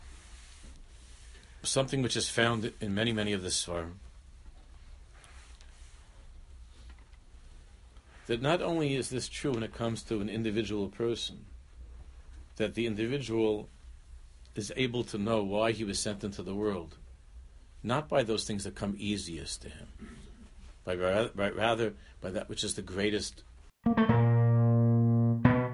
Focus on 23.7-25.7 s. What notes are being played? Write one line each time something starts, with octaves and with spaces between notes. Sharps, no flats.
A#3
A3
A#2 A#3
B2 B3